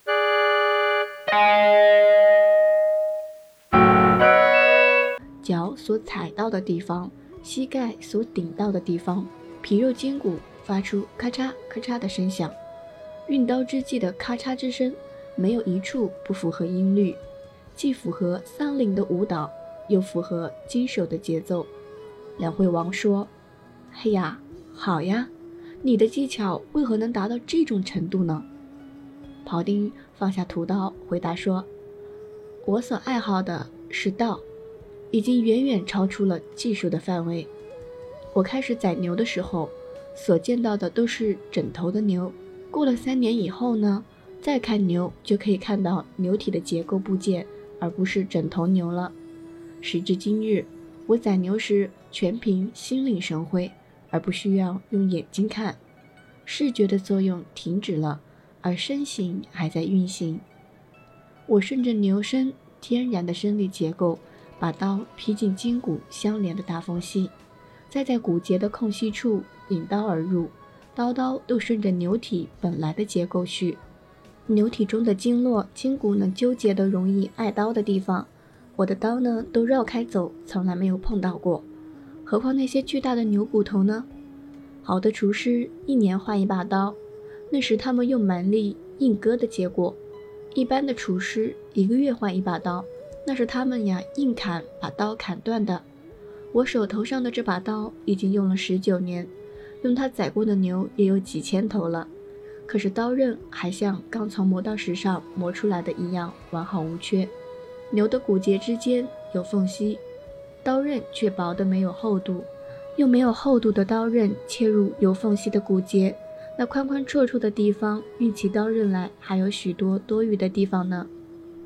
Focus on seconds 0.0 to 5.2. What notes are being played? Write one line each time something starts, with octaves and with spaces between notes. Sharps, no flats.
G#4 D5 F#6
D#5 G#5
F#1 A2 F#4 G5 E6
B3 B4 C#5 D#5 F#5 F#6 D7
E7